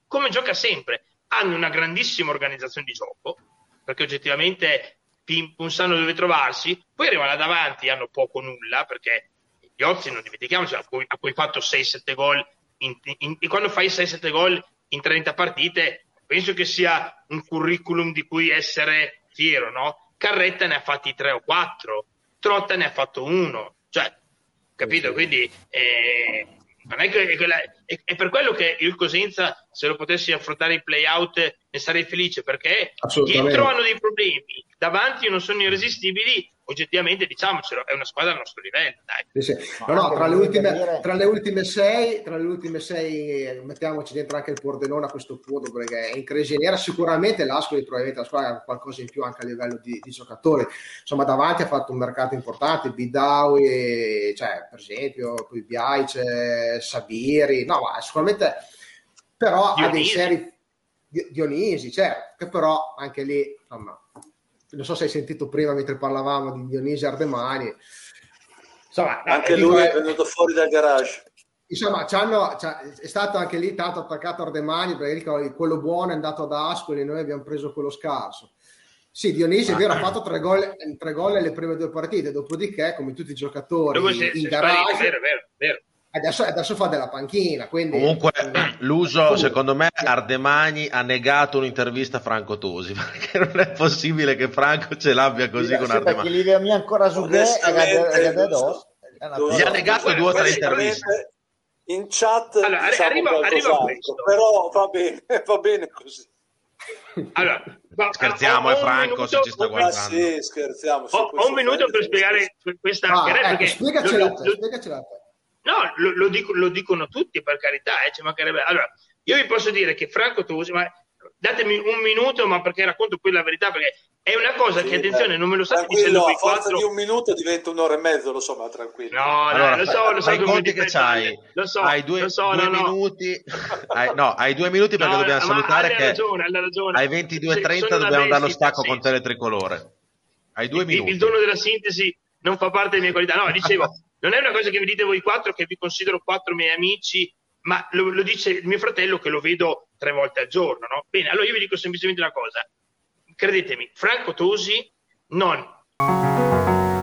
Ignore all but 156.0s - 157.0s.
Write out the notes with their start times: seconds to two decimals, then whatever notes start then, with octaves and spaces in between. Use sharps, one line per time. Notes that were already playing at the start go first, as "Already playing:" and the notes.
Already playing: C#3 C#6
156.08 F#3
156.23 C#3
156.37 B3
156.52 F#2
156.67 F#3